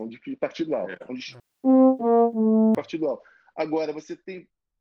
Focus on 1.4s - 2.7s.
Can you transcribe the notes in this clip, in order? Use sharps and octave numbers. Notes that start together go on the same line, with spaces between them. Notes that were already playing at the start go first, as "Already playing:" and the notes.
C4
A#3
A3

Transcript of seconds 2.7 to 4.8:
partido alto. Agora, você tem.